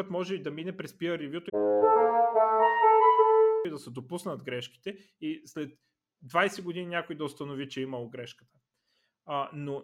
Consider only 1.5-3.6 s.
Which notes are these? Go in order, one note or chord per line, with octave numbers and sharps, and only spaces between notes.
G#2
A4
A#3
A3
A#5
A4
B5
A4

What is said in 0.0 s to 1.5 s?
път може и да мине през peer review